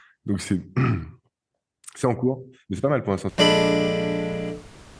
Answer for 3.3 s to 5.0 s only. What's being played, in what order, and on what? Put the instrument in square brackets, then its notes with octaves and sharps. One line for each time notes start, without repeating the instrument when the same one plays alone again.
[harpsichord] A#1 G#3 D4 A4 B5